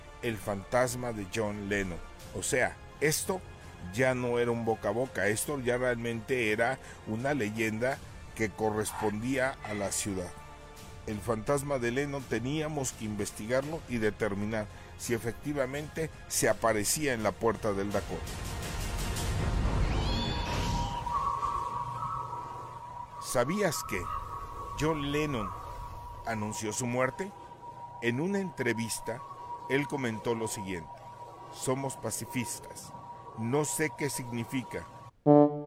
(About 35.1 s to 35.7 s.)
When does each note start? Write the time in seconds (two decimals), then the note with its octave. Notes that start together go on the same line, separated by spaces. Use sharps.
35.26 D3